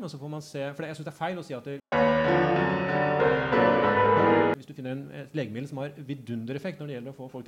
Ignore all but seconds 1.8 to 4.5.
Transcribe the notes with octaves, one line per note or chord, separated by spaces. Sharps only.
D#2 B4 C#5
D3 F3
F#2
D3 G3
C2 A#4 C5
A#2 F#3 A#3 D4 A4 B4
G#2 A4 B4
B4
G#4 A#4
E3 G3 B3 D#4
G#4 A#4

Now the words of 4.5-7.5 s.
hvis du finner en, et legemiddel som har vidundereffekt når det gjelder å få folk